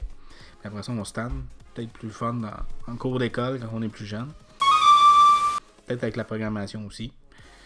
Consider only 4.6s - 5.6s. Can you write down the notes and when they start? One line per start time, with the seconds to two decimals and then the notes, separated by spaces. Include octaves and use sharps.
4.61 C#6
4.71 D#6
4.81 D6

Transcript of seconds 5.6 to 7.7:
Peut-être avec la programmation aussi.